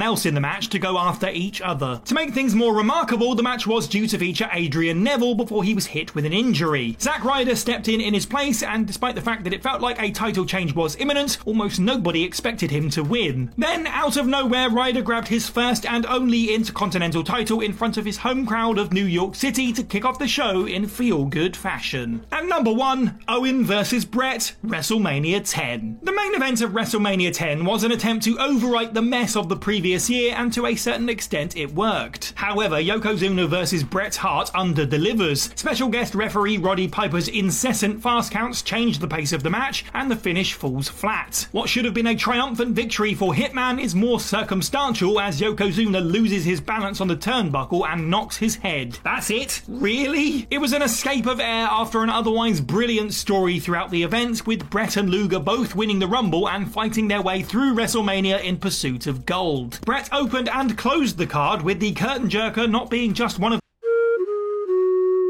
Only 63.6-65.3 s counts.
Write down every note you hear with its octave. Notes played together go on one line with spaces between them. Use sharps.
A#4
F#4
G#4
F#4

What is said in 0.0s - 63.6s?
else in the match to go after each other. To make things more remarkable, the match was due to feature Adrian Neville before he was hit with an injury. Zack Ryder stepped in in his place, and despite the fact that it felt like a title change was imminent, almost nobody expected him to win. Then, out of nowhere, Ryder grabbed his first and only Intercontinental title in front of his home crowd of New York City to kick off the show in feel good fashion. And number one, Owen versus Bret, WrestleMania 10. The main event of WrestleMania 10 was an attempt to overwrite the mess of the previous year, and to a certain extent it worked. However, Yokozuna versus Bret Hart under delivers. Special guest referee Roddy Piper's incessant fast counts change the pace of the match, and the finish falls flat. What should have been a triumphant victory for Hitman is more circumstantial as Yokozuna loses his balance on the turnbuckle and knocks his head. That's it? Really? It was an escape of air after an otherwise brilliant story throughout the event, with Bret and Luger both winning the Rumble and fighting their way through WrestleMania in pursuit of gold. Bret opened and closed the card with the curtain jerker not being just one of